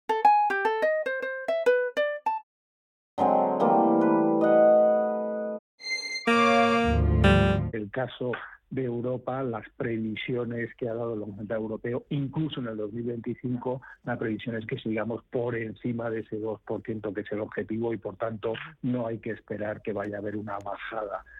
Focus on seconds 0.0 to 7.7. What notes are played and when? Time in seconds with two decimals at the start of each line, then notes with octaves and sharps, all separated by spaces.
0.09 A4
0.25 G#5
0.50 G4
0.65 A4
0.82 D#5
1.06 C5
1.22 C5
1.48 E5
1.66 B4
1.97 D5
2.26 A5
3.18 D3 F#3 G#3 C4
3.60 E3 G3 A3 A#3
4.01 B4
4.41 D#5 F#5
5.83 C7
6.28 A#3 C#5 F5 D6
6.83 G#1 D2 F3
7.24 G3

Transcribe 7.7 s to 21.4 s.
el caso de Europa, las previsiones que ha dado el Banco Central Europeo, incluso en el 2025, la previsión es que sigamos por encima de ese 2% que es el objetivo y, por tanto, no hay que esperar que vaya a haber una bajada